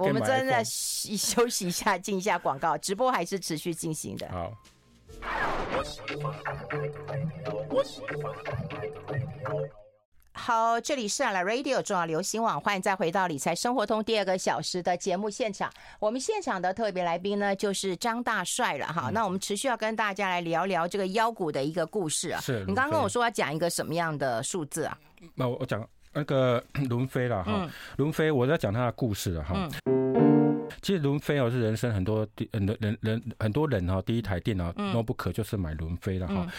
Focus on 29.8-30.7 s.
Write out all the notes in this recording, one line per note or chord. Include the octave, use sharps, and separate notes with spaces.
C3
D3 A#3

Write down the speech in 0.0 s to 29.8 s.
我们真的休息一下，进一下广告，直播还是持续进行的。好。好，这里是来 Radio 重要流行网，欢迎再回到理财生活通第二个小时的节目现场。我们现场的特别来宾呢，就是张大帅了哈。那我们持续要跟大家来聊聊这个腰股的一个故事啊。是，你刚刚跟我说要讲一个什么样的数字啊？那我讲。那个伦飞了哈，伦飞，我在讲他的故事了哈。